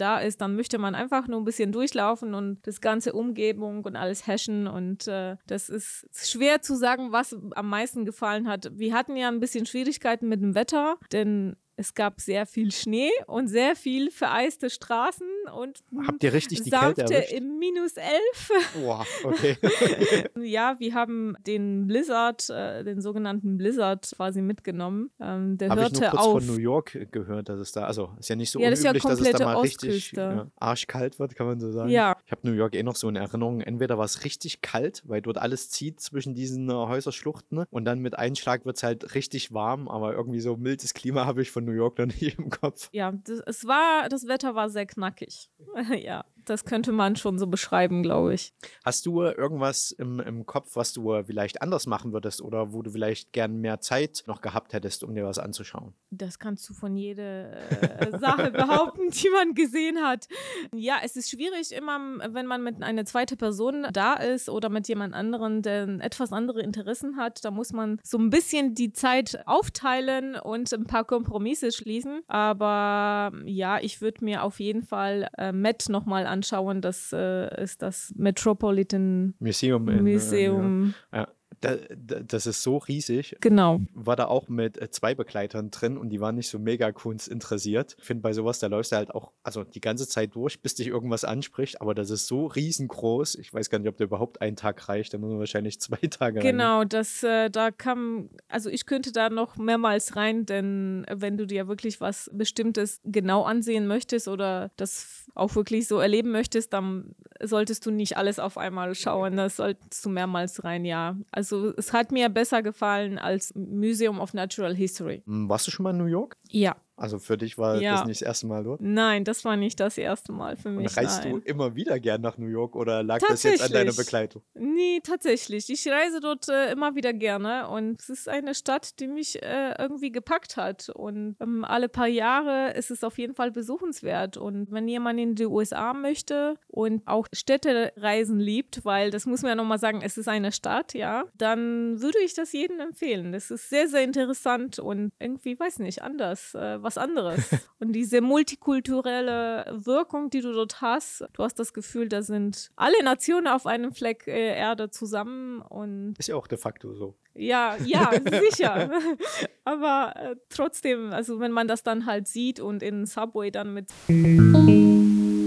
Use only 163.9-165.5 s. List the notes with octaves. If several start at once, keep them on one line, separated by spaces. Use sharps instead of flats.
E3
E3
A2
D#4
G#3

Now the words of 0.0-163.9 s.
da ist, dann möchte man einfach nur ein bisschen durchlaufen und das ganze Umgebung und alles hashen und äh, das ist schwer zu sagen, was am meisten gefallen hat. Wir hatten ja ein bisschen Schwierigkeiten mit dem Wetter, denn es gab sehr viel Schnee und sehr viel vereiste Straßen und habt ihr richtig die Kälte erwischt? im minus elf. Boah, okay. ja, wir haben den Blizzard, äh, den sogenannten Blizzard quasi mitgenommen. Ähm, der Hab hörte ich nur kurz auf. von New York gehört, dass es da, also ist ja nicht so ja, unüblich, das ja dass es da mal Ostküste. richtig ja, arschkalt wird, kann man so sagen. Ja. Ich habe New York eh noch so in Erinnerung. Entweder war es richtig kalt, weil dort alles zieht zwischen diesen äh, Häuserschluchten ne? und dann mit Einschlag wird es halt richtig warm, aber irgendwie so mildes Klima habe ich von New York noch nie im Kopf. Ja, das, es war, das Wetter war sehr knackig. ja, das könnte man schon so beschreiben, glaube ich. Hast du irgendwas im, im Kopf, was du vielleicht anders machen würdest oder wo du vielleicht gern mehr Zeit noch gehabt hättest, um dir was anzuschauen? Das kannst du von jeder äh, Sache behaupten, die man gesehen hat. Ja, es ist schwierig immer, wenn man mit einer zweiten Person da ist oder mit jemand anderen, der etwas andere Interessen hat, da muss man so ein bisschen die Zeit aufteilen und ein paar Kompromisse schließen. Aber ja, ich würde mir auf jeden Fall äh, Met nochmal anschauen. Das äh, ist das Metropolitan Museum. In, Museum. Äh, ja. Da, da, das ist so riesig. Genau. War da auch mit äh, zwei Begleitern drin und die waren nicht so mega Kunst interessiert. Ich finde bei sowas, da läufst du halt auch, also die ganze Zeit durch, bis dich irgendwas anspricht, aber das ist so riesengroß. Ich weiß gar nicht, ob da überhaupt ein Tag reicht. Da muss man wahrscheinlich zwei Tage rein. Genau, das, äh, da kam, also ich könnte da noch mehrmals rein, denn wenn du dir wirklich was Bestimmtes genau ansehen möchtest oder das auch wirklich so erleben möchtest, dann solltest du nicht alles auf einmal schauen. Das solltest du mehrmals rein, ja. Also es hat mir besser gefallen als Museum of Natural History. Hm, Warst du schon mal in New York? Ja. Also für dich war Ja. das nicht das erste Mal dort? Nein, das war nicht das erste Mal für mich. Und reist nein. du immer wieder gern nach New York oder lag das jetzt an deiner. Begleitung? Nee, tatsächlich. Ich reise dort äh, immer wieder gerne und es ist eine Stadt, die mich äh, irgendwie gepackt hat. Und ähm, alle paar Jahre ist es auf jeden Fall besuchenswert. Und wenn jemand in die USA möchte und auch Städtereisen liebt, weil das muss man ja nochmal sagen, es ist eine Stadt, ja, dann würde ich das jedem empfehlen. Das ist sehr, sehr interessant und irgendwie, weiß nicht, anders, äh, was anderes. und diese multikulturelle Wirkung, die du dort hast, du hast das Gefühl, da sind alle Nationen auf einem Fleck äh, Erde zusammen und Ist ja auch de facto so. Ja, ja, sicher. Aber äh, trotzdem, also wenn man das dann halt sieht und in Subway dann mit